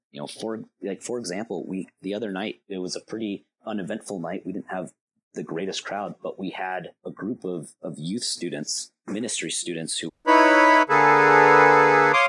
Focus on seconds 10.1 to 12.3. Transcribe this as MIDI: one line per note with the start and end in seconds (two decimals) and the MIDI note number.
10.27 10.82 63
10.27 10.82 64
10.27 10.82 71
10.27 10.82 73
10.27 10.82 83
10.89 12.12 50
10.89 12.12 58
10.89 12.12 68
10.89 12.12 69
10.89 12.12 71
12.13 12.26 73
12.13 12.26 77
12.13 12.26 84
12.13 12.26 86
12.13 12.26 87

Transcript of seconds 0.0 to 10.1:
You know for like for example we the other night it was a pretty uneventful night. We didn't have the greatest crowd but we had a group of of youth students ministry students who